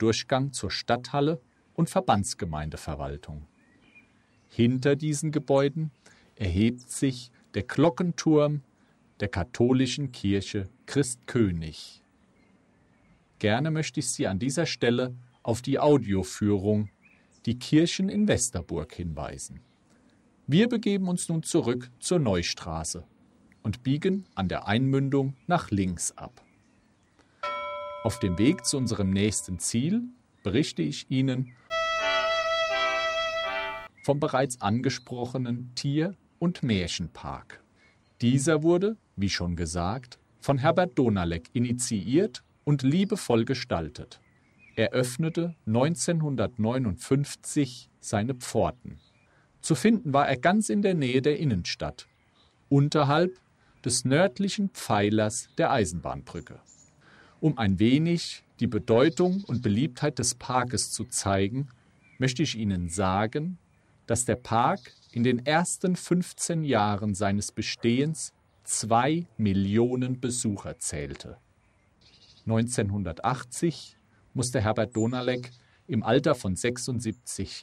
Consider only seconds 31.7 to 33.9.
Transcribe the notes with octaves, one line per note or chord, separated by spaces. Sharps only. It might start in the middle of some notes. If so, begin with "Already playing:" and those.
Already playing: E5
A3 D4 G4
C4 E4 G4
G3 D4 G4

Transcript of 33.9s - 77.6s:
vom bereits angesprochenen Tier- und Märchenpark. Dieser wurde, wie schon gesagt, von Herbert Donalek initiiert und liebevoll gestaltet. Er öffnete 1959 seine Pforten. Zu finden war er ganz in der Nähe der Innenstadt, unterhalb des nördlichen Pfeilers der Eisenbahnbrücke. Um ein wenig die Bedeutung und Beliebtheit des Parkes zu zeigen, möchte ich Ihnen sagen, dass der Park in den ersten 15 Jahren seines Bestehens zwei Millionen Besucher zählte. 1980 musste Herbert Donalek im Alter von 76